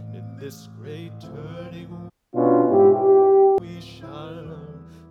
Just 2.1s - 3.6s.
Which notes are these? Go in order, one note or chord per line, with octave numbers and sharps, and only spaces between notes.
B2 C#4 D4 F4
G#2 E4 G4
G4